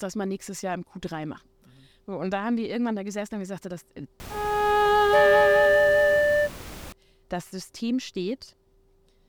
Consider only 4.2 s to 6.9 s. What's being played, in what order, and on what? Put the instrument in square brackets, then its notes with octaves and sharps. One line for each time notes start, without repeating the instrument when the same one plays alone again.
[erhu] G#4
[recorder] D5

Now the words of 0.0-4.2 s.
das mal nächstes Jahr im Q3 machen. So, und da haben wir irgendwann da gesessen und gesagt, das,